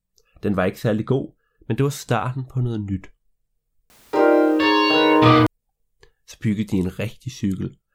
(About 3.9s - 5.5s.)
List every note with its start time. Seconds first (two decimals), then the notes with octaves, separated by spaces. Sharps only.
4.13 D#4 F4 G4 A#4 C5 D5 D#5
4.60 G#4 C#5 A#5 C6 A6
4.90 D#3 B4
5.22 D#1 B2 D6 D#6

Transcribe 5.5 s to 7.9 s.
Så byggede de en rigtig cykel,